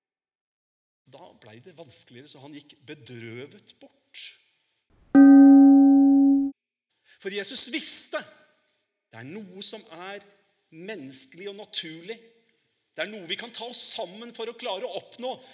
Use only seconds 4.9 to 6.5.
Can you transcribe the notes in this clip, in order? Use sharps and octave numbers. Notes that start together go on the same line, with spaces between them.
C#4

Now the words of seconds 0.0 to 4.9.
Da ble det vanskeligere, så han gikk bedrøvet bort.